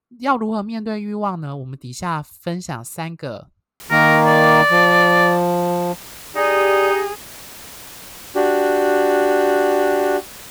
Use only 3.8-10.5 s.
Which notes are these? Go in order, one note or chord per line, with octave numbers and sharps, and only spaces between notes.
D#3 A#3 A#4
D5
F3
D#4 G4 G#4 D5
D4 F#4 G4